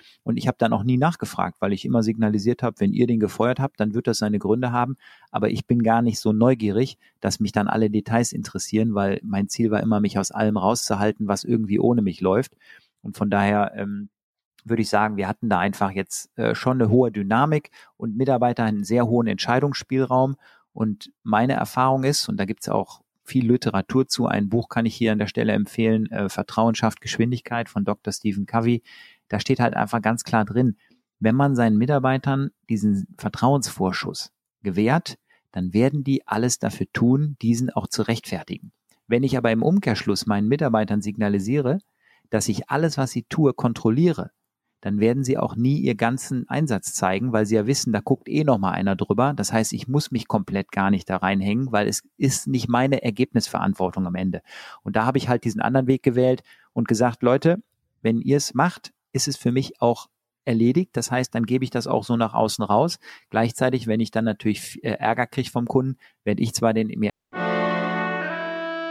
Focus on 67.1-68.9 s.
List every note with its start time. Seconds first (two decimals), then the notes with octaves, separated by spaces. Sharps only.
67.34 F3 A3 D4 F#4
67.81 F#4
68.22 D#4
68.29 E4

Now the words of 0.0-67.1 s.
Und ich habe dann auch nie nachgefragt, weil ich immer signalisiert habe, wenn ihr den gefeuert habt, dann wird das seine Gründe haben. Aber ich bin gar nicht so neugierig, dass mich dann alle Details interessieren, weil mein Ziel war immer, mich aus allem rauszuhalten, was irgendwie ohne mich läuft. Und von daher ähm, würde ich sagen, wir hatten da einfach jetzt äh, schon eine hohe Dynamik und Mitarbeiter einen sehr hohen Entscheidungsspielraum. Und meine Erfahrung ist, und da gibt es auch viel Literatur zu, ein Buch kann ich hier an der Stelle empfehlen, äh, Vertrauen schafft Geschwindigkeit von Dr. Stephen Covey. Da steht halt einfach ganz klar drin, wenn man seinen Mitarbeitern diesen Vertrauensvorschuss gewährt, dann werden die alles dafür tun, diesen auch zu rechtfertigen. Wenn ich aber im Umkehrschluss meinen Mitarbeitern signalisiere, dass ich alles, was sie tue, kontrolliere, dann werden sie auch nie ihr ganzen Einsatz zeigen, weil sie ja wissen, da guckt eh noch mal einer drüber. Das heißt, ich muss mich komplett gar nicht da reinhängen, weil es ist nicht meine Ergebnisverantwortung am Ende. Und da habe ich halt diesen anderen Weg gewählt und gesagt, Leute, wenn ihr es macht, ist es für mich auch erledigt. Das heißt, dann gebe ich das auch so nach außen raus. Gleichzeitig, wenn ich dann natürlich äh, Ärger kriege vom Kunden, werde ich zwar den mir